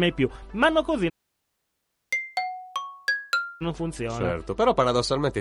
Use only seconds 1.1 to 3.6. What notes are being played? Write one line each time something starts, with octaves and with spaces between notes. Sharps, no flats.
C7
F#5
C#6
G#6
F6